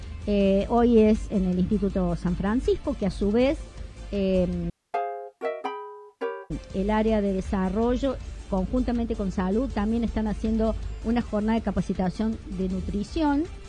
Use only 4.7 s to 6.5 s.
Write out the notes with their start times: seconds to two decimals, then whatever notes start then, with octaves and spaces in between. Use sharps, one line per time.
4.94 G#4 C5 F5 G#5
5.41 F#4 A#4 D#5 E5
5.64 G#4 G5 B5
6.21 G4 A#4 C#5 B5